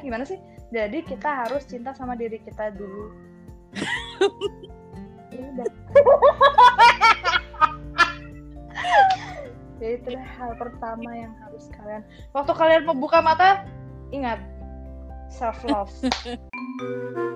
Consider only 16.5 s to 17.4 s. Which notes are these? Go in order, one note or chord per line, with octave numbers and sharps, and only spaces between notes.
B3 C4
B2 G4 B4
F4 A#4